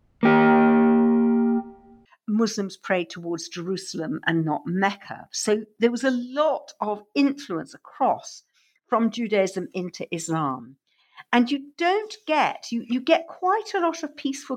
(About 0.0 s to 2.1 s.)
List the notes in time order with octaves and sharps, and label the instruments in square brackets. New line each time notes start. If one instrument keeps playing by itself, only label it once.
[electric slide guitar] A#3 G4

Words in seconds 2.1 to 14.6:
Muslims prayed towards Jerusalem and not Mecca. So there was a lot of influence across from Judaism into Islam. And you don't get, you, you get quite a lot of peaceful